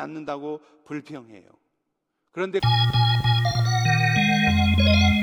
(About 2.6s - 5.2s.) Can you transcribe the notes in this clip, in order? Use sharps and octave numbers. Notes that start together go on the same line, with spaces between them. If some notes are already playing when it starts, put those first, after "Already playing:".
A#2 G#5
A#2 G#5
A#2 G#5
F5
A#2
F#5
D#3
G#3
F2
G#3 C#5
D#5
F5
F#5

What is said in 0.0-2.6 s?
않는다고 불평해요. 그런데